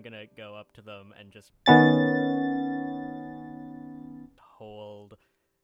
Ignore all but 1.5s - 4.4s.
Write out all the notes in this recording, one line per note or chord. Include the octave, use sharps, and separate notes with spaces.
D#3 B3 C#4 A6